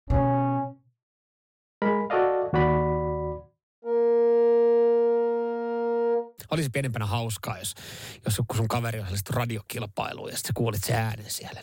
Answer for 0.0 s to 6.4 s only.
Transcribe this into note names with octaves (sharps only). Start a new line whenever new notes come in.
B2 C#4
G#3 A#4 B5
F#4 A4 D5 D#5 F5
D#2 F#4 D5 B5
A#3 A#4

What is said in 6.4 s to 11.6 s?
Olisi pienempänä hauskaa, jos, jos joku sun kaveri osallistuu radiokilpailuun ja sitten sä kuulit sen äänen siellä.